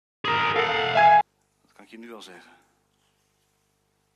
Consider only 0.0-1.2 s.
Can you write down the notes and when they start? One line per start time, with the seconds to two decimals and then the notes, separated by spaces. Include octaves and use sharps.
0.25 G#4 A#4
0.56 A4 F5 F#5
0.95 E5 G#5 G#6